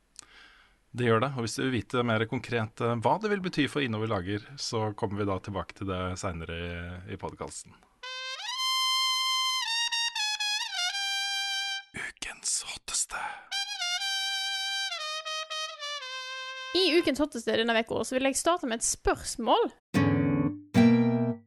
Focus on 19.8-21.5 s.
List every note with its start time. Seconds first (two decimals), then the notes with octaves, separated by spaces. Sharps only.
19.94 E2 G#2 D3 C#4
20.74 B2 A#3 E5 G5